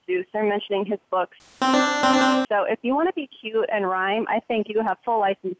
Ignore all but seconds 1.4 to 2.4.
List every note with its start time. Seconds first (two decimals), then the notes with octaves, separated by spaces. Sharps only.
1.62 C4
1.73 D4
2.03 C4
2.12 D4
2.21 C4